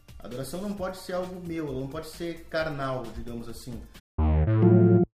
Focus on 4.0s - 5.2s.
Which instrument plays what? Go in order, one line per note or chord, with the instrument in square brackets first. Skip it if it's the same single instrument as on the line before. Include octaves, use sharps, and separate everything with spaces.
[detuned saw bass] D#2
A2
[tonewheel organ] F3 F#3 F4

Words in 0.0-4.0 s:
A adoração não pode ser algo meu, ela não pode ser carnal, digamos assim.